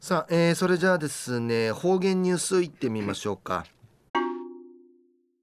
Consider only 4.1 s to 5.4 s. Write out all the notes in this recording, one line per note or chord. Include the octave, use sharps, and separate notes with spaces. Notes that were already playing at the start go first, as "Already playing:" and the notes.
C4 D4 F4 F#4 A#5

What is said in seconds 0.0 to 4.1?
さあ、えー、それじゃあですね方言ニュースいってみましょうか、